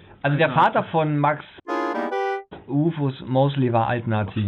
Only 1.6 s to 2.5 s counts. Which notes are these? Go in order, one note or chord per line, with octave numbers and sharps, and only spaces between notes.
A#3 C#4 D4 E4 F4 G#4
G3 G#3 A#3 B3 D#4 E4
G4 B4